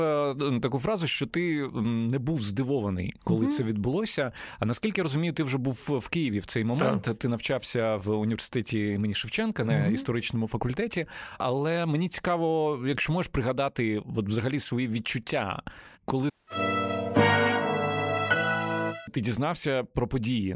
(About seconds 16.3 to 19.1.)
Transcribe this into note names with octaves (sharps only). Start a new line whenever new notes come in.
G2 A#2 E5
G#1 A#3 A#4 F#5
D3 E5
A2 E3 B4 F#6